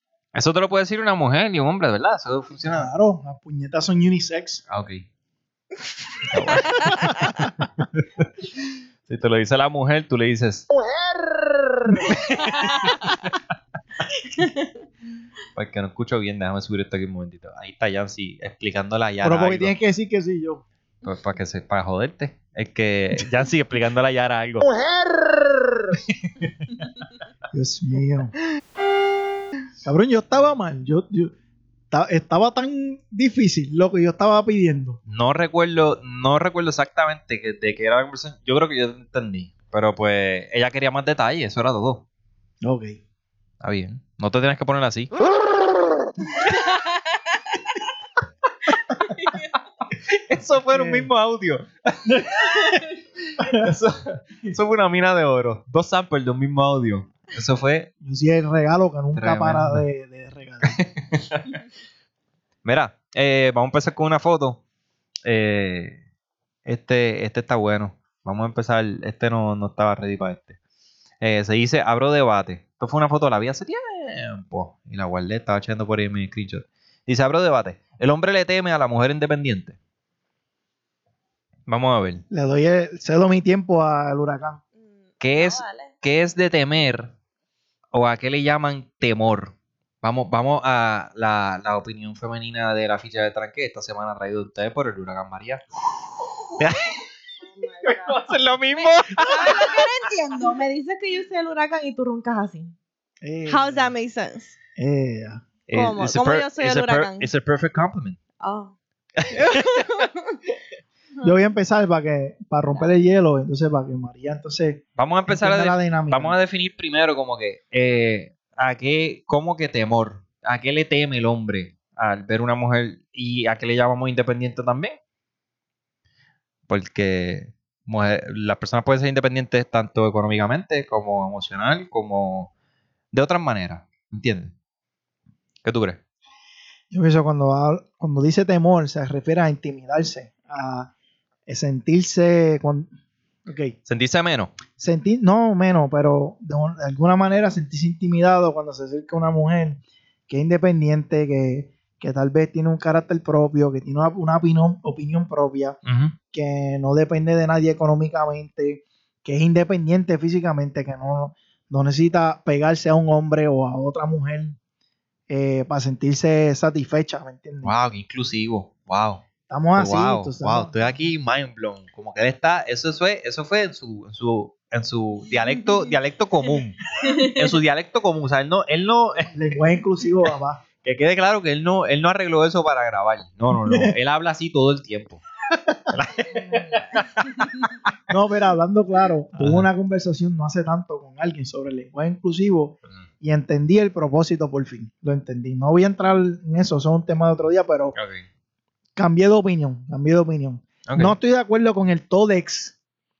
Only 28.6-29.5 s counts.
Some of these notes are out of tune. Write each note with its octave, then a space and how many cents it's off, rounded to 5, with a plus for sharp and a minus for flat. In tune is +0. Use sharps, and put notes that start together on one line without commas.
G4 +20 F5 +30